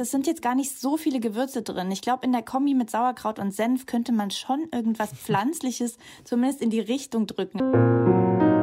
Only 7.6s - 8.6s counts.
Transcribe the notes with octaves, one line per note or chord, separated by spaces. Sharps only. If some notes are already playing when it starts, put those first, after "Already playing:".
Already playing: C4
A#2
F#3
D#4